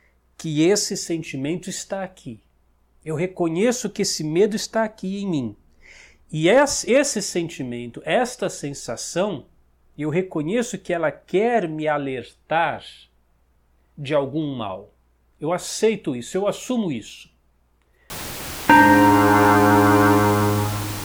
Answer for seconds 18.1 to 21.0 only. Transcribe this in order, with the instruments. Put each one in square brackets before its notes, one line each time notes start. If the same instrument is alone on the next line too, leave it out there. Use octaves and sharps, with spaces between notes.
[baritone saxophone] G#2 [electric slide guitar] D4 C5 A#5